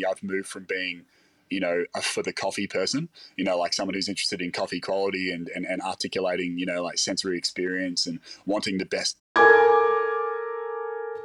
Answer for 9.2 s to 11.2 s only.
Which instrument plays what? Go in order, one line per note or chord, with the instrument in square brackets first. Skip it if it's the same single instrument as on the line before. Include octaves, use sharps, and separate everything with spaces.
[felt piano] A4 A#4 G#5 D6 G#6